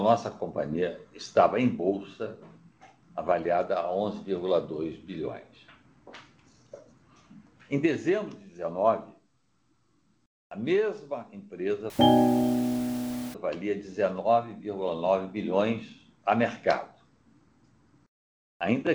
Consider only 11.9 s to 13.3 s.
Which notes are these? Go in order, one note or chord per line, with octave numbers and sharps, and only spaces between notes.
B2 D#4 D5 G5 G#5 G7